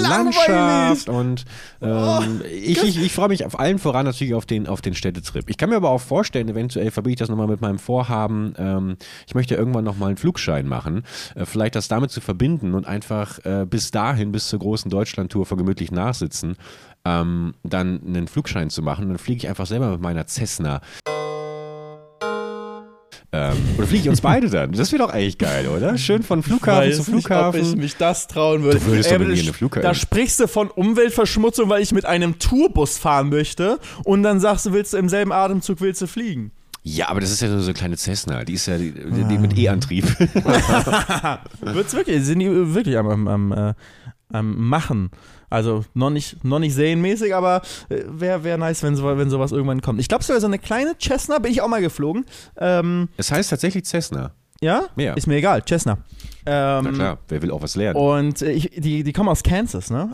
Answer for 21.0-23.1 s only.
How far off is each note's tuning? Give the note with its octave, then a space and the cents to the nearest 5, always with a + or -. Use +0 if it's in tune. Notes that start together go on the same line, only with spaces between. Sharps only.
D#3 -45 B4 +35
G#3 +20 A#4 +0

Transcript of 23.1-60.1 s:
Ähm, oder fliege ich uns beide dann? Das wäre doch eigentlich geil, oder? Schön von Flughafen zu Flughafen. Nicht, ob ich mich das trauen würde. Du würdest doch aber mit mir eine Flughafen- Da sprichst du von Umweltverschmutzung, weil ich mit einem Tourbus fahren möchte und dann sagst du, willst du im selben Atemzug willst du fliegen. ja, aber das ist ja so eine kleine Cessna. Die ist ja die, die mit E-Antrieb. Wird's wirklich, sind die wirklich am, am, am, äh, am Machen. Also noch nicht, noch nicht serienmäßig, aber wäre wär nice, wenn, so, wenn sowas irgendwann kommt. Ich glaube, es wäre so eine kleine Cessna, bin ich auch mal geflogen. Ähm, Es heißt tatsächlich Cessna. ja? Ja. Ist mir egal, Cessna. Na Ähm, klar, wer will auch was lernen? Und äh, ich, die, die kommen aus Kansas, ne?